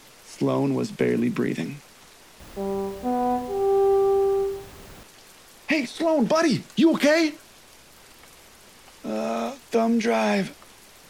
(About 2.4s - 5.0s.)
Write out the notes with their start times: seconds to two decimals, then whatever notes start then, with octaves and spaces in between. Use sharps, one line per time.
2.56 G3
3.04 B3
3.50 G4